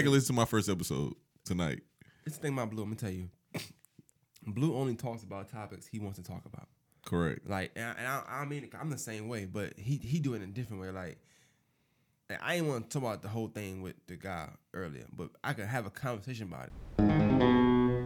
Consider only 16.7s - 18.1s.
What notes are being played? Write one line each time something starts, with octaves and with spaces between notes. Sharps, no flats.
G#2
D#3
G#2
C3
B2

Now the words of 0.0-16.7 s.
and listen to my first episode tonight. This thing about blue. Let me tell you. Blue only talks about topics he wants to talk about. Correct. Like, and I, and I, I mean, I'm the same way, but he he do it in a different way. Like, I I ain't want to talk about the whole thing with the guy earlier, but I could have a conversation about